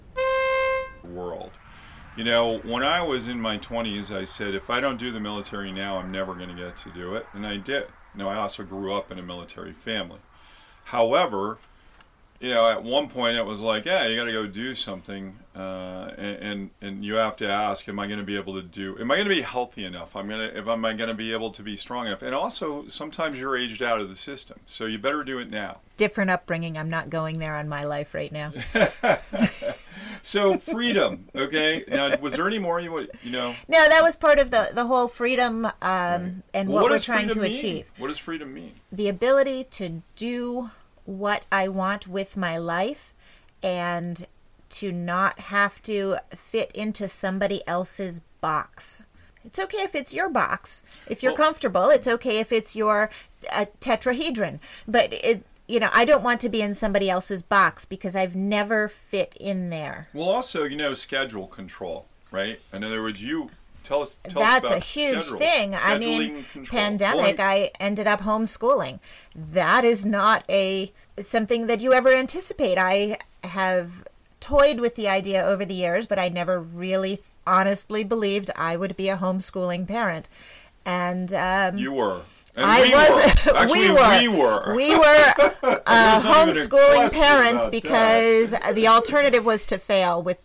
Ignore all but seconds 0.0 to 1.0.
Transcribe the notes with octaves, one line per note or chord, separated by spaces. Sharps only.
C5